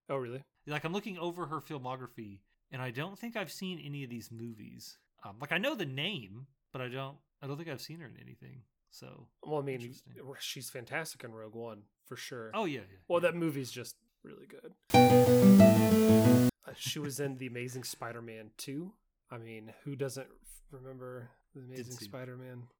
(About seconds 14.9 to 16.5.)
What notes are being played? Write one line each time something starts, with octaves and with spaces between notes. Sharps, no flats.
B2 G5
B2
B2 F#5
G3
A2 E5
A3
A3
A2
B2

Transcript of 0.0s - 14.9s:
Oh, really? Like I'm looking over her filmography, and I don't think I've seen any of these movies. Um, like I know the name, but I don't. I don't think I've seen her in anything. So well, I mean, she's fantastic in Rogue One for sure. Oh yeah, yeah. Well, yeah. that movie's just really good.